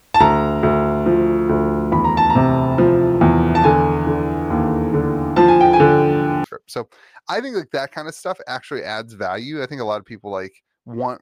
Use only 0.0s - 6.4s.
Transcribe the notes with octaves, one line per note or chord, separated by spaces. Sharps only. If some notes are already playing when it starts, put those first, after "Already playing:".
A5
D2 A#5
D2
F3
D2
E2 B5
A#5
A5
A#5
C3
F3
E2
A5
D3 G#5
D3
D#2
D3
F3 A5
G#5
G5
G#5
D3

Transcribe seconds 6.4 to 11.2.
Crypt. So I think like that kind of stuff actually adds value. I think a lot of people like want